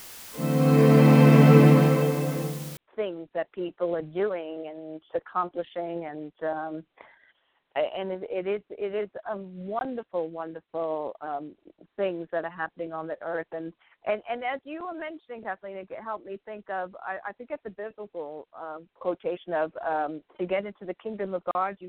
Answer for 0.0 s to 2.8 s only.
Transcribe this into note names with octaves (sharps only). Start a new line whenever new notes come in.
D3 E3 A3 C4 C5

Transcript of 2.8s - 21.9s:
things that people are doing and accomplishing and um and it, it is it is a wonderful wonderful um things that are happening on the earth and and and as you were mentioning kathleen it helped me think of i i think it's a biblical um quotation of um to get into the kingdom of god you